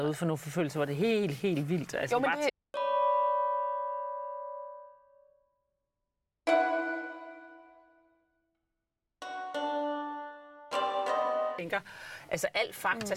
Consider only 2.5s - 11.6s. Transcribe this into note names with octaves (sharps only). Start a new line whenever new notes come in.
C#5 D5 B5
E4 F#5
F#4
D4
G3 C4 G4 D5
B3 C5 D#5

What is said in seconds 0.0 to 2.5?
været ude for nogle forfølgelser, hvor det er helt, helt vildt. Altså, jo, jeg bare det...